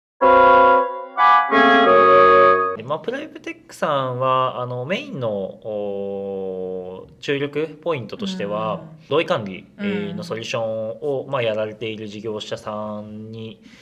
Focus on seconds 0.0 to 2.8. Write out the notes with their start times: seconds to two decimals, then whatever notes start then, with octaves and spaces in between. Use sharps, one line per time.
0.22 C4 F#4 B4 C#5 F5 B5
1.17 F5 F#5 G#5 B5 D6
1.51 A3 A#3 C4 C#4 G#4
1.86 F#2 F#4 C#5 D#6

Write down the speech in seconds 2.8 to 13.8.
でまあ、プライブテックさんはあのメインの注力ポイントとしては、同意管理のソリューションを、まあ、やられている事業者さんに、